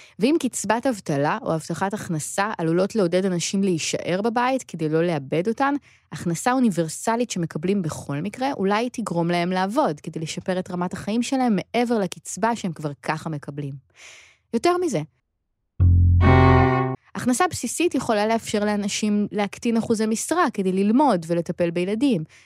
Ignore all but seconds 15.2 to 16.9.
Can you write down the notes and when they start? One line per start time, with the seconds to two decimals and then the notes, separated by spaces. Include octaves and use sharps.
15.80 F1
16.22 C3 F#4